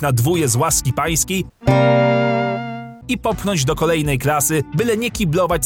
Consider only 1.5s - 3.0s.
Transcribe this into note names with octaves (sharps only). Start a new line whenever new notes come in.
C3 G3 A#3 A#4 F5